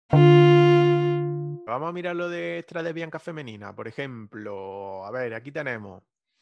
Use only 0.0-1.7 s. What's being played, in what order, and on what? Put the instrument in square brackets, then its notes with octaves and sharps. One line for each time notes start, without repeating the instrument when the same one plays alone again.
[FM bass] D3 [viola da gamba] F4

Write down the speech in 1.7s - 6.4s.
Vamos a mirar lo de Estrade Bianca femenina. Por ejemplo, a ver, aquí tenemos.